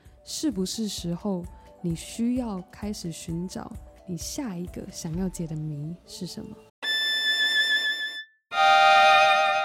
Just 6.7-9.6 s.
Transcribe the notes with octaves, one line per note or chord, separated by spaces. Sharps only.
A6
D#5 F5 G5 D#6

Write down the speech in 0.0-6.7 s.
是不是时候？你需要开始寻找你下一个想要解的谜是什么？